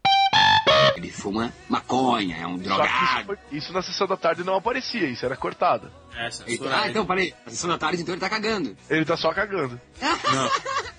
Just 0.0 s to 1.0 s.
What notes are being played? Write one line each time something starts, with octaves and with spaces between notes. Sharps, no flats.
G5
G#5 A5
C#5 D#5